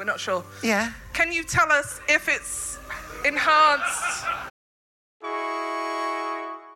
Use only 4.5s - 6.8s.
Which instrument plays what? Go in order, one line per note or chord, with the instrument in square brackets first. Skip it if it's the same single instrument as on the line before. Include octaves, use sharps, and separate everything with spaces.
[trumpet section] E4 F#4 G#4 D#5 C#6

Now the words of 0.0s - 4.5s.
We're not sure. Yeah. Can you tell us if it's enhanced